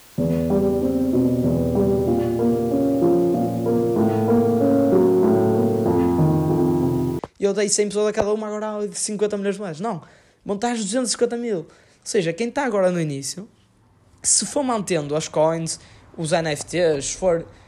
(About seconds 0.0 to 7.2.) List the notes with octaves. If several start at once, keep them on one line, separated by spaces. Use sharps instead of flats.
E2
G3
C4
B2
E2
G3
A#2
A#3
C#4
F3
A#2
A#3
A2
A#3
C#4
F#3
A2
A#3
F2
D#3
F2
C3